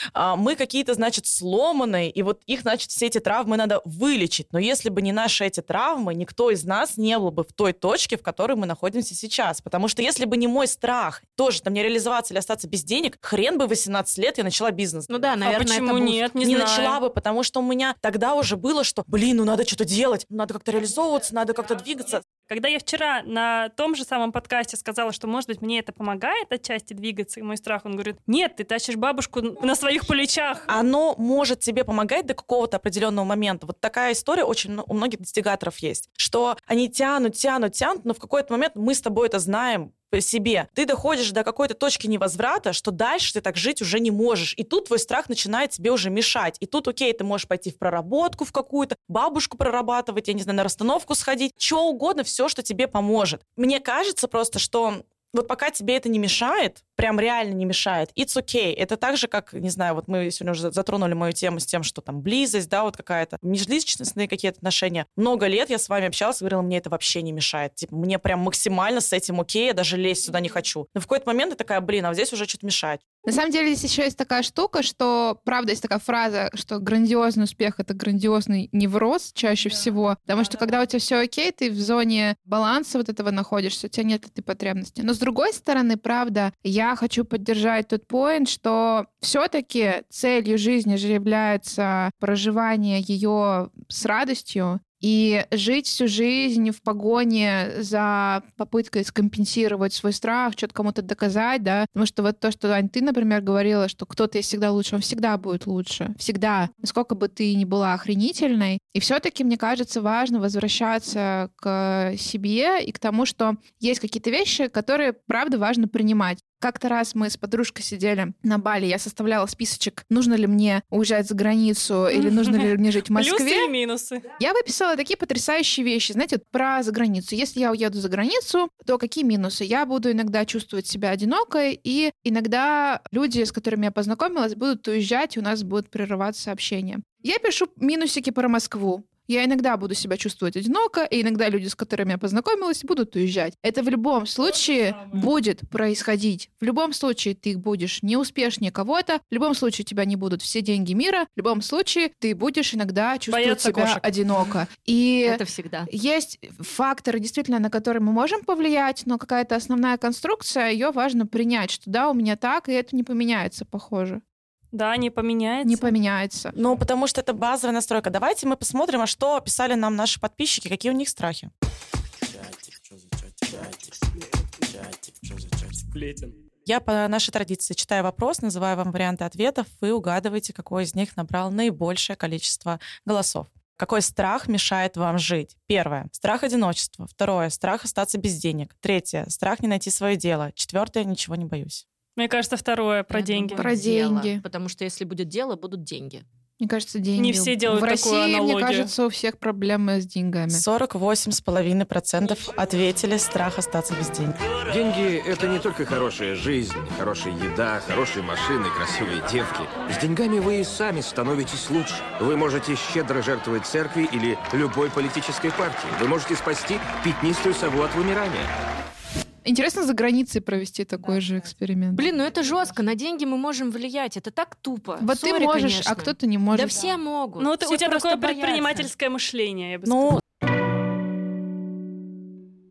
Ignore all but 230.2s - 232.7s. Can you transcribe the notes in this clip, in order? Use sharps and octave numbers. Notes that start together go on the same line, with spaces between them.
B2 F#3 D4 B4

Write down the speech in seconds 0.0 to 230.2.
а, мы какие-то, значит, сломанные, и вот их, значит, все эти травмы надо вылечить. Но если бы не наши эти травмы, никто из нас не был бы в той точке, в которой мы находимся сейчас. Потому что если бы не мой страх, тоже там не реализоваться или остаться без денег, хрен бы в 18 лет я начала бизнес. Ну да, наверное, а почему это нет? Не, Не, знаю. начала бы, потому что у меня тогда уже было, что, блин, ну надо что-то делать, надо как-то реализовываться, надо как-то двигаться. Когда я вчера на том же самом подкасте сказала, что, может быть, мне это помогает отчасти двигаться, и мой страх, он говорит, нет, ты тащишь бабушку на своих плечах. Оно может тебе помогать до какого-то определенного момента. Вот такая история очень мно- у многих достигаторов есть, что они тянут, тянут, тянут, но в какой-то момент мы с тобой это знаем, себе. Ты доходишь до какой-то точки невозврата, что дальше ты так жить уже не можешь. И тут твой страх начинает тебе уже мешать. И тут, окей, ты можешь пойти в проработку в какую-то, бабушку прорабатывать, я не знаю, на расстановку сходить, что угодно, все, что тебе поможет. Мне кажется просто, что вот пока тебе это не мешает, прям реально не мешает, it's okay. Это так же, как, не знаю, вот мы сегодня уже затронули мою тему с тем, что там близость, да, вот какая-то межличностные какие-то отношения. Много лет я с вами общалась, говорила, мне это вообще не мешает. Типа, мне прям максимально с этим окей, я даже лезть сюда не хочу. Но в какой-то момент я такая, блин, а вот здесь уже что-то мешает. На самом деле здесь еще есть такая штука, что, правда, есть такая фраза, что грандиозный успех— это грандиозный невроз чаще всего, потому что когда у тебя все окей, ты в зоне баланса вот этого находишься, у тебя нет этой потребности. Но с другой стороны, правда, я хочу поддержать тот поинт, что все-таки целью жизни же является проживание ее с радостью, и жить всю жизнь в погоне за попыткой скомпенсировать свой страх, что-то кому-то доказать, да, потому что вот то, что, Ань, ты, например, говорила, что кто-то есть всегда лучше, он всегда будет лучше, всегда, насколько бы ты ни была охренительной. И все-таки, мне кажется, важно возвращаться к себе и к тому, что есть какие-то вещи, которые, правда, важно принимать. Как-то раз мы с подружкой сидели на Бали, я составляла списочек, нужно ли мне уезжать за границу или нужно ли мне жить в Москве. Плюсы и минусы. Я выписала такие потрясающие вещи, знаете, про за границу. Если я уеду за границу, то какие минусы? Я буду иногда чувствовать себя одинокой, и иногда люди, с которыми я познакомилась, будут уезжать, и у нас будут прерываться общения. Я пишу минусики про Москву. Я иногда буду себя чувствовать одиноко, и иногда люди, с которыми я познакомилась, будут уезжать. Это в любом случае будет происходить. В любом случае ты будешь не успешнее кого-то, в любом случае у тебя не будут все деньги мира, в любом случае ты будешь иногда чувствовать Бояться себя кошек. одиноко. И Это всегда. есть факторы, действительно, на которые мы можем повлиять, но какая-то основная конструкция, ее важно принять, что да, у меня так, и это не поменяется, похоже. Да, не поменяется. Не поменяется. Ну, потому что это базовая настройка. Давайте мы посмотрим, а что писали нам наши подписчики, какие у них страхи. Сплетен. Я по нашей традиции читаю вопрос, называю вам варианты ответов, вы угадываете, какой из них набрал наибольшее количество голосов. Какой страх мешает вам жить? Первое. Страх одиночества. Второе. Страх остаться без денег. Третье. Страх не найти свое дело. Четвертое. Ничего не боюсь. Мне кажется, второе про Я деньги. Про дело. деньги. Потому что если будет дело, будут деньги. Мне кажется, деньги. Не все делают В такую России, мне аналогию. кажется, у всех проблемы с деньгами. 48,5% ответили страх остаться без денег. Деньги– это не только хорошая жизнь, хорошая еда, хорошие машины, красивые девки. С деньгами вы и сами становитесь лучше. Вы можете щедро жертвовать церкви или любой политической партии. Вы можете спасти пятнистую сову от вымирания. Интересно за границей провести такой же эксперимент. Блин, ну это жестко. На деньги мы можем влиять. Это так тупо. вот ты Сори, можешь, конечно. а кто-то не может. Да все могут. Ну, ты- Все у тебя просто такое боятся. предпринимательское мышление, я бы Ну, сказала.